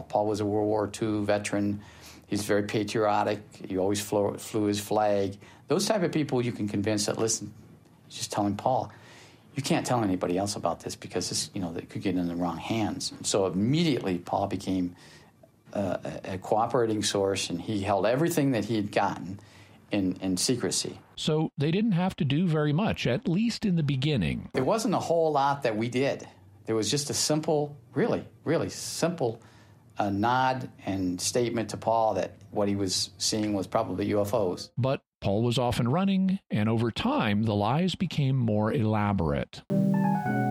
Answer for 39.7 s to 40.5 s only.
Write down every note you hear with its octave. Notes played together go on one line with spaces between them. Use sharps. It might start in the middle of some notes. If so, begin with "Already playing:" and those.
Already playing: C3 D#3 G3
A5
G#5
F#5
B2 G#3 C#4 F#5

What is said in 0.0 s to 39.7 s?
Paul was a World War II veteran. He's very patriotic. He always flew, flew his flag. Those type of people you can convince that listen, just telling Paul, you can't tell anybody else about this because this, you know, they could get in the wrong hands. So immediately Paul became uh, a cooperating source, and he held everything that he had gotten in, in secrecy. So they didn't have to do very much, at least in the beginning. There wasn't a whole lot that we did. There was just a simple, really, really simple uh, nod and statement to Paul that what he was seeing was probably UFOs. But Paul was off and running, and over time, the lies became more elaborate.